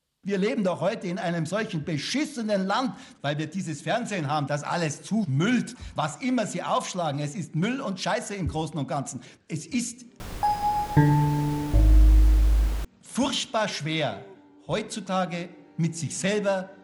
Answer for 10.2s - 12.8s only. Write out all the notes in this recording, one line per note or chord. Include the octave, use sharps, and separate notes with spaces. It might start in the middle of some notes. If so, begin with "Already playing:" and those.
G#5
D3
G#1